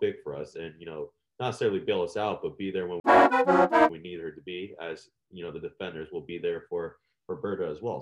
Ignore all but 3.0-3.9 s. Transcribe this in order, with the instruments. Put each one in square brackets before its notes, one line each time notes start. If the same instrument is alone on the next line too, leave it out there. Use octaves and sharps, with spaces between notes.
[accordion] A#3 C#4 D4 E4 F#4
C4 B4
F3 F#3 C#4
A#3 D#4 E4